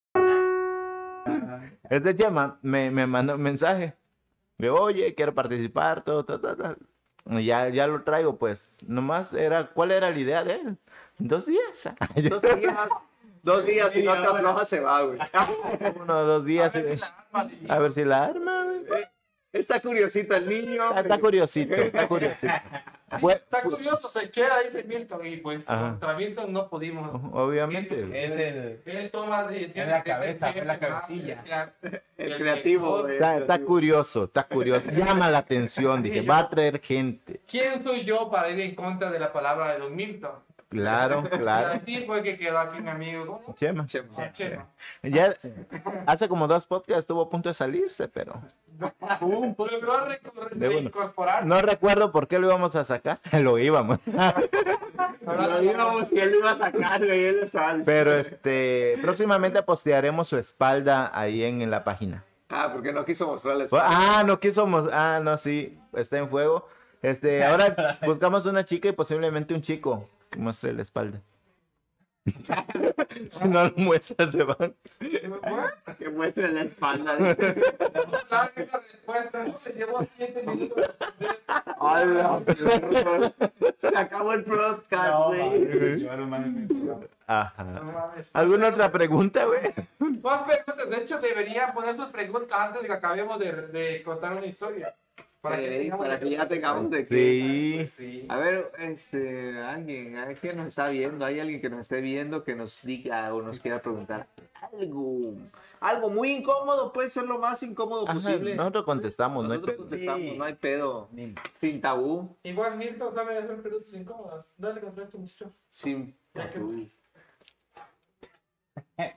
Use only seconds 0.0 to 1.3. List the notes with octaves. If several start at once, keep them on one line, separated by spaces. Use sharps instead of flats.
F#4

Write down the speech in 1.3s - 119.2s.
Ah, Este Chema me, me mandó un mensaje. De, oye, quiero participar, todo, todo, todo. todo". Y Ya, ya lo traigo, pues. Nomás era, ¿cuál era la idea de él? Dos días. Dos días, dos días si no te aflojas se va, güey. Uno, dos A días. ver si la arma, sí. A ver si la arma, güey. Está curiosito el niño. Está, está curiosito, está curiosito. Está curioso, se queda, dice Milton, y pues Ajá. contra Milton no pudimos. obviamente. Es el. Él toma decisiones. Es la el cabeza, es la cabecilla. el- El creativo, güey. Está, está curioso, está curioso. Llama la atención, dije, va a traer gente. ¿Quién soy yo para ir en contra de la palabra de Don Milton? Claro, claro. Sí, fue que quedó aquí mi amigo. ¿cómo? Chema. Chema. Chema. Ya hace como dos podcasts estuvo a punto de salirse, pero Logró De bueno. reincorporar. no recuerdo por qué lo íbamos a sacar. Lo íbamos. Lo íbamos y él lo iba a sacar, güey. Él lo diciendo. Pero este, próximamente postearemos su espalda ahí en, en la página. Ah, porque no quiso mostrarles. Ah, no quiso. Ah, no, sí, está en fuego. Este, ahora buscamos una chica y posiblemente un chico que muestre la espalda. si no lo muestra, se van. Que muestre la espalda. Esa respuesta, ¿no? Se llevó siete minutos. Hola, Se acabó el podcast, güey. Ajá. ¿Alguna otra pregunta, güey? Más preguntas. De hecho, debería poner sus preguntas antes de que acabemos de, de contar una historia. Para que, Eh, tengamos para que ya tengamos de qué. Sí. Sí. A ver, este, alguien, alguien nos está viendo, hay alguien que nos esté viendo que nos diga o nos quiera preguntar algo, algo muy incómodo, puede ser lo más incómodo Ajá, posible. nosotros contestamos, no hay Nosotros pedo. contestamos, no hay pedo, Ni- sin tabú, Igual Milton sabe hacer preguntas incómodas. Dale contra este muchacho. sin tabú.